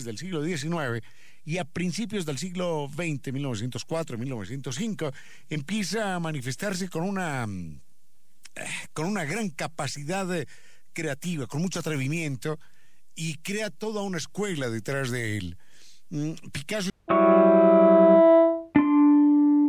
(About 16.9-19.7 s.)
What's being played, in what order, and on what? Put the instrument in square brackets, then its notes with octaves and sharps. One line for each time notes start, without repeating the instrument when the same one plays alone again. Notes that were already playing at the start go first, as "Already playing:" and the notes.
[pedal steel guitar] F#3 G3 C#6 [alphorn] E4
[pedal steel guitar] D4 C6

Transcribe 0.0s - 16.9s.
del siglo XIX y a principios del siglo XX, 1904, 1905, empieza a manifestarse con una, mm, eh, con una gran capacidad eh, creativa, con mucho atrevimiento, y crea toda una escuela detrás de él. Mm, Picasso